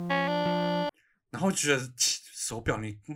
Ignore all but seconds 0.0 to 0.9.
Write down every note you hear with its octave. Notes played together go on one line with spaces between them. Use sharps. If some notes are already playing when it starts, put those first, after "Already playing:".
Already playing: F3
C#4
D4
F3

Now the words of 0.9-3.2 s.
然后觉得手表你